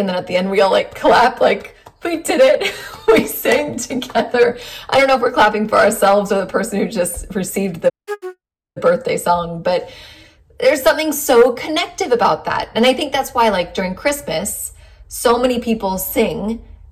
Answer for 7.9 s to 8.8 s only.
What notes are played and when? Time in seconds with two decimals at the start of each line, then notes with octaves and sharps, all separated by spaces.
8.08 G#4
8.23 F#4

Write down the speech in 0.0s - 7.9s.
And then at the end, we all like clap, like, we did it. we sang together. I don't know if we're clapping for ourselves or the person who just received the